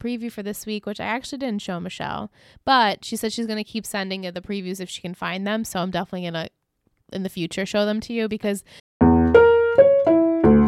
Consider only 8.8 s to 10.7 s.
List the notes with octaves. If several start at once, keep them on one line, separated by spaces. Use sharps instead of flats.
E2
A#4
C#5
E4
D2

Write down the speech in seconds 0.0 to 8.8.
preview for this week, which I actually didn't show Michelle, but she said she's going to keep sending the previews if she can find them. So I'm definitely going to in the future show them to you because